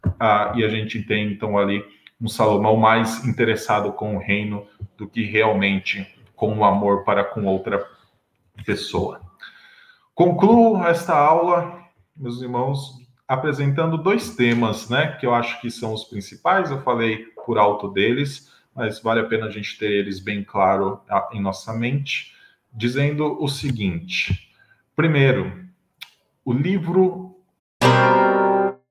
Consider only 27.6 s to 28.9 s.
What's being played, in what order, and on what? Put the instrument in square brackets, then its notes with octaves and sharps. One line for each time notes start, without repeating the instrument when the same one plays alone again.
[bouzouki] B2 G3 C4 A#4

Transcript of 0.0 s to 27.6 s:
ah, e a gente tem então ali um Salomão mais interessado com o reino do que realmente com o amor para com outra pessoa. Concluo esta aula, meus irmãos, apresentando dois temas, né, que eu acho que são os principais. Eu falei por alto deles, mas vale a pena a gente ter eles bem claro ah, em nossa mente, dizendo o seguinte: primeiro, o livro